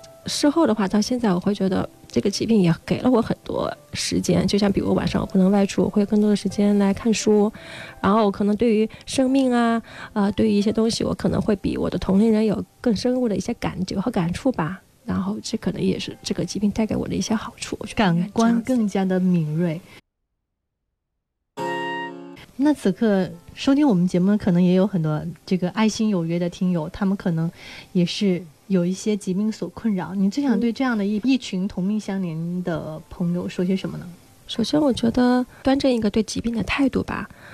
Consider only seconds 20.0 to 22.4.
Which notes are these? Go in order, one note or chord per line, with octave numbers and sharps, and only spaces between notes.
C#3 F3 A#5